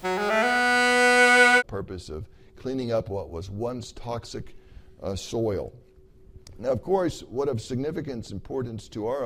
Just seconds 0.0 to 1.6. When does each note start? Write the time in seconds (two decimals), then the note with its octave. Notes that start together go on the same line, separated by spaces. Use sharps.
0.04 F#3
0.18 G#3
0.30 A3
0.43 B3